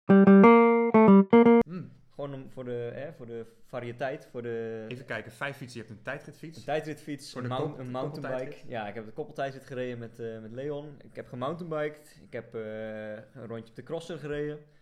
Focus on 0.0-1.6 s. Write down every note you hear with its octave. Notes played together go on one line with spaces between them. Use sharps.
G3
G3
A#3
A3
G3
A#3
A#3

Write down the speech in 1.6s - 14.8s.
Hmm. Gewoon om, voor, de, hè, voor de variëteit, voor de... Even kijken, vijf fietsen, je hebt een tijdritfiets. Een tijdritfiets, Voor een, mount- mountainbike. Ja, ik heb de koppeltijdrit gereden met, eh, met Leon. Ik heb gemountainbiked. Ik heb eh, een rondje op de crosser gereden.